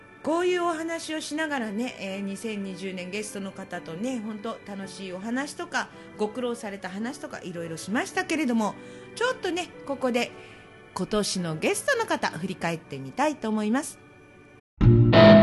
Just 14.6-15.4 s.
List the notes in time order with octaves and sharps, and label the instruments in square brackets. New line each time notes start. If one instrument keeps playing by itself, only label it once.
[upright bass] A#2 D4
[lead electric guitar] G#2 E3 [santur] E5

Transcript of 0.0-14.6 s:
こういうお話をしながらね、えー2020年ゲストの方とね本当楽しいお話とかご苦労された話とかいろいろしましたけれども ちょっとねここで今年のゲストの方振り返ってみたいと思います